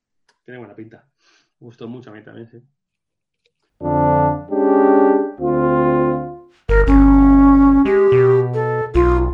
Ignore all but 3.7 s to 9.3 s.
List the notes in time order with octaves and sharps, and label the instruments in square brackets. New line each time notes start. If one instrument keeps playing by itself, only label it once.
[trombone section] F2 D3 F3 D4
G#3 C#4 D4 G4
D2 C4 F4
[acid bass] G1 [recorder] A#4
[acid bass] G1 [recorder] C#4
[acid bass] G#3 [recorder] G4
[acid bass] B2
[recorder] A4
[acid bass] B1 [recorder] F4